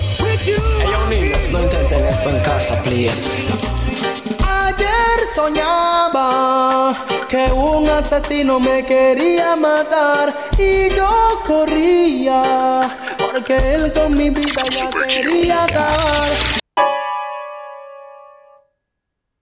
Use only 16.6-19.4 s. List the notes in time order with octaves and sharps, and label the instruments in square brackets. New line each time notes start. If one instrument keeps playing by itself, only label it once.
[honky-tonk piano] C#5 D5 G#5 B5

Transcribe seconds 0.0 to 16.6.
With you, Hey, yo, I'm niños, in no intenten esto en casa, please. Ayer soñaba que un asesino me quería matar y yo corría porque él con mi vida ya quería acabar.